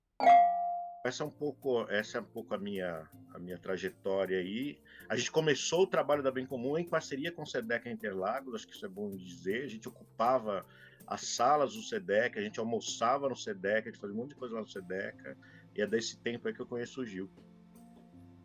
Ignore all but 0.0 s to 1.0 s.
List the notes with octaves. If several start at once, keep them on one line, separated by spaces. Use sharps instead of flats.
F5 G5 G#5 D6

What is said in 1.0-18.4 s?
essa é um pouco essa é um pouco a minha a minha trajetória aí. A gente começou o trabalho da Bem Comum em parceria com o Sedeca Interlagos, acho que isso é bom dizer. A gente ocupava as salas do Sedeca, a gente almoçava no Sedeca, a gente fazia um monte de coisa lá no Sedeca. E é desse tempo aí que eu conheço o Gil.